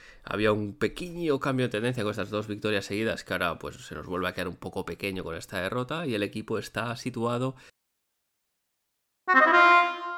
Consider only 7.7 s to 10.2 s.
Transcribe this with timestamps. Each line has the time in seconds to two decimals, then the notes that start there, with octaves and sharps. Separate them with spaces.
9.29 F#4
9.35 C4
9.41 D#5
9.47 E4
9.53 F4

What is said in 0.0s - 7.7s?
había un pequeño cambio de tendencia con estas dos victorias seguidas que ahora pues se nos vuelve a quedar un poco pequeño con esta derrota y el equipo está situado